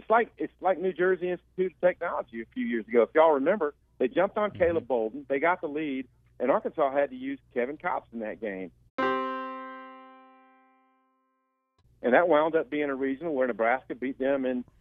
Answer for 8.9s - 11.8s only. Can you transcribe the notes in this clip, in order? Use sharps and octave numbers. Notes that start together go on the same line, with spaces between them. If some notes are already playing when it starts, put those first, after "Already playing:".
C4 G4